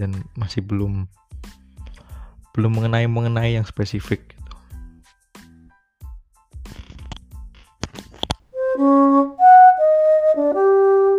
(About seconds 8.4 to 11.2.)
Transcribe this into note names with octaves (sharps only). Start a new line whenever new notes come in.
C5
C#4
F#5
D#5
D4
G4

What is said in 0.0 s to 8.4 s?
dan masih belum belum mengenai mengenai yang spesifik gitu.